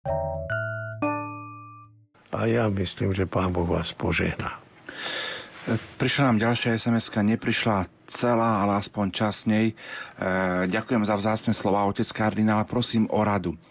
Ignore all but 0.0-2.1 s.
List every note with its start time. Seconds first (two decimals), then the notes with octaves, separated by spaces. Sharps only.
0.06 E2 D3 D#3 C#5 D5 E5 G5 A#5
0.50 A2 E5 F6 F#6
1.02 D4 D6 D#7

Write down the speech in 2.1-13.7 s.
a ja myslím, že Pán Boh vás požehná. Prišla nám ďalšia sms neprišla celá, ale aspoň čas nej. E, ďakujem za vzácne slova, otec kardinál, prosím o radu.